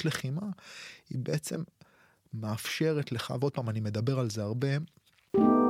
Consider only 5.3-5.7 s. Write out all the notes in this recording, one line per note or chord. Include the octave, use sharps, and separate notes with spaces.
A3 B3 D#4 G4